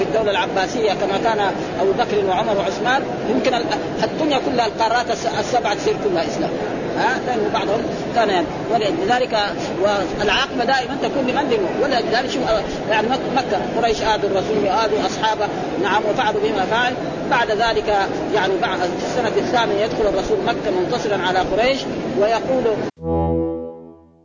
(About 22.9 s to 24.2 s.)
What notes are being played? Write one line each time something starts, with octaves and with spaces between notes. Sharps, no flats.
E2 E3